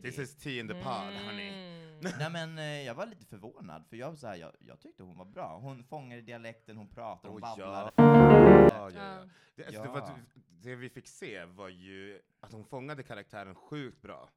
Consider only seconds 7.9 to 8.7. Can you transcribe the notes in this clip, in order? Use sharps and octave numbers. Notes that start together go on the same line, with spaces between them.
D3 A#3
A#3
D2
G#3
D2 F3
G3